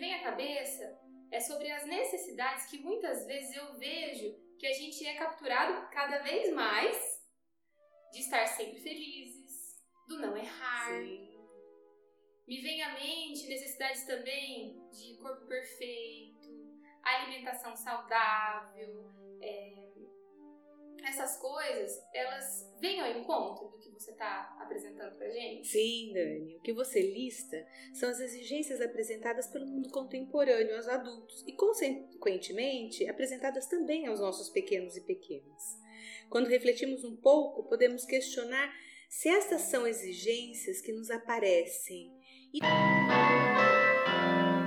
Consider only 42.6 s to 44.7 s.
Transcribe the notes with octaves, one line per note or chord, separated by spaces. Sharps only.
C2 D#3 A#5 B5
C#2 B3 D4 D#4 C#5 A5
C5 D5 E5
F2 G3 D5